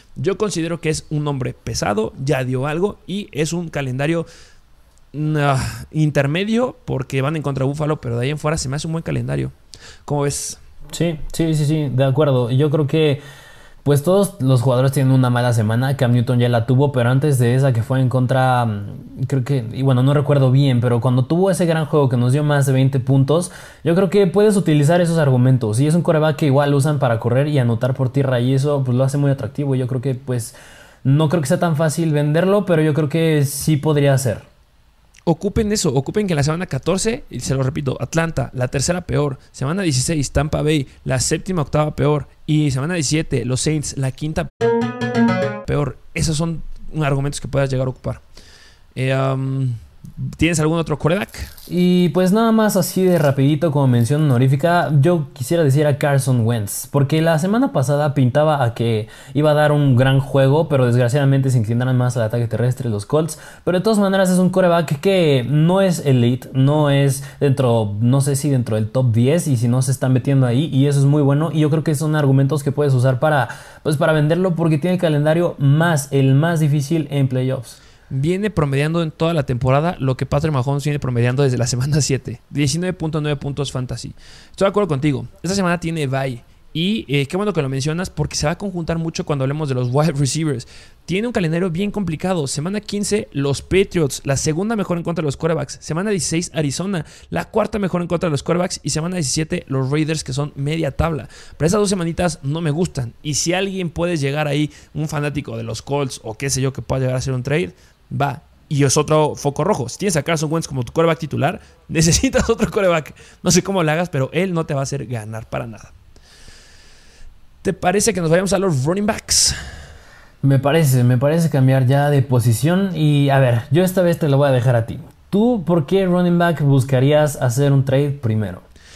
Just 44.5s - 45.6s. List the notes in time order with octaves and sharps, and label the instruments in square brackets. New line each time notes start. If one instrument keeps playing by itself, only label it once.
[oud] A#3
B3
B3
A#3
F#3
G#3